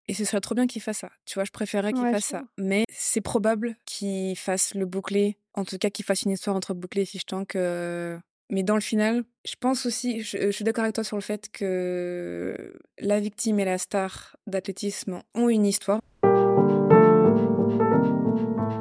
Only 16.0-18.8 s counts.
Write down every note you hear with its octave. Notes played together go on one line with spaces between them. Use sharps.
A#2 G3 A#3 G4
D3 G3 A#3
D3 F3 A3 A4
A2 G3 A#3
A2 G3 A#3
A4
C3 D#3 G3 A#3 A#4
A#2 A3
A2 A3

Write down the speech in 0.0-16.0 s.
Et ce serait trop bien qu'il fasse ça. Tu vois, je préférerais qu'il Ouais, fasse ça. Mais c'est probable qu'il fasse le bouclé. En tout cas, qu'il fasse une histoire entre bouclé et fish tank. euh, Mais dans le final, je pense aussi, je, je suis d'accord avec toi sur le fait que la victime et la star d'athlétisme ont une histoire.